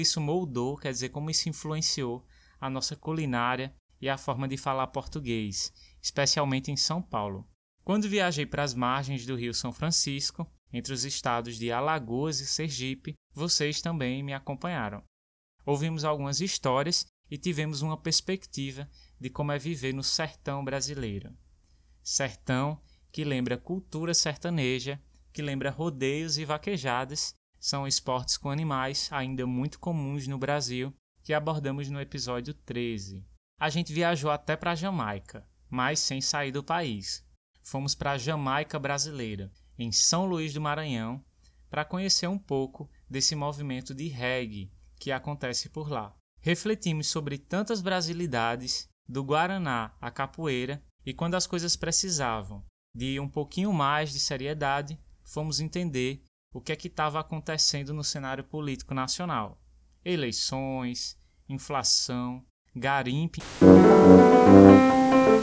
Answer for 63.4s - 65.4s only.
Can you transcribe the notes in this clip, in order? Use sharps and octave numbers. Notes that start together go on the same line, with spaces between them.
F#2 E3
F#3
A3
G3
F#2 A3
B3
B3
G2 C4
C4
C4
C4
A3